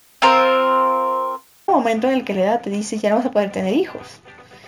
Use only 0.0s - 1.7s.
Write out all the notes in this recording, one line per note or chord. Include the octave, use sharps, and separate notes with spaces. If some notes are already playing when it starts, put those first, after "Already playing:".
C4 F4 A#4 C5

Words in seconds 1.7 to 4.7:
un momento en el que la edad te dice ya no vas a poder tener hijos.